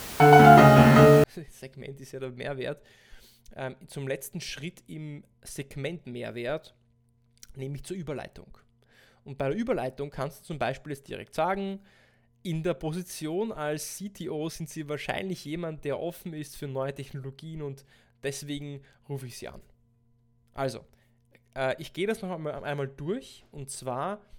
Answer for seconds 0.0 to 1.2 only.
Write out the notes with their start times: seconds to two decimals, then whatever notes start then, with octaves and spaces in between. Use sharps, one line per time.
0.20 D3 F#5
0.33 F#5
0.39 D2
0.45 F5
0.57 C#3 D#5
0.76 D#2
0.96 D3 D#5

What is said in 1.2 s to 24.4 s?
Segment ist ja der Mehrwert, ähm, zum letzten Schritt im Segment Mehrwert, nämlich zur Überleitung. Und bei der Überleitung kannst du zum Beispiel jetzt direkt sagen, in der Position als CTO sind Sie wahrscheinlich jemand, der offen ist für neue Technologien und deswegen rufe ich Sie an. Also, äh, ich gehe das noch einmal, einmal durch und zwar,